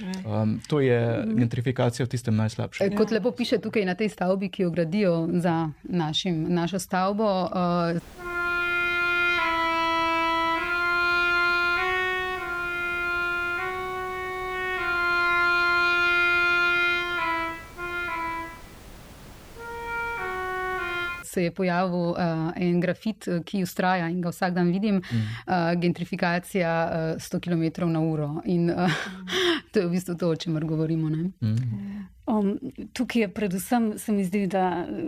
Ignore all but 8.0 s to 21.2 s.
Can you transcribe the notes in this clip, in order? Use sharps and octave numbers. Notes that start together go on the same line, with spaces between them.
F4
E4
F4
F#4
F4
F#4
F4
E4
F4
E4
A#4
F#4
F4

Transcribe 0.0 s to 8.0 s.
Um, to je gentrifikacija v tistem najslabšem. Kot lepo piše tukaj na tej stavbi, ki jo gradijo za našim, našo stavbo, uh,